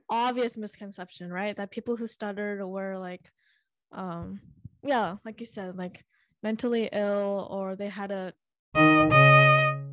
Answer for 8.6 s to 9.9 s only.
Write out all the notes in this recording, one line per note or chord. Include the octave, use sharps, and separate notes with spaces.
D#3 D#5
C#3 D#5